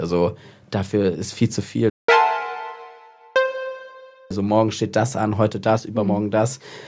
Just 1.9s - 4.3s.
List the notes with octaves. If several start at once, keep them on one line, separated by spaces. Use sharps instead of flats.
A#4 E5 F#5 G#5 A5 C6
C5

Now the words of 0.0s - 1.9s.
Also dafür ist viel zu viel.